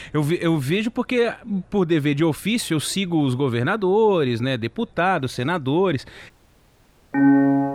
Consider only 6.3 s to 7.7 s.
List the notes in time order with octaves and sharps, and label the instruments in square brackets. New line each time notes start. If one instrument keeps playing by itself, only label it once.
[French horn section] C#3 [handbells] C#4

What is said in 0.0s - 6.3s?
Eu, eu vejo porque, por dever de ofício, eu sigo os governadores, né? Deputados, senadores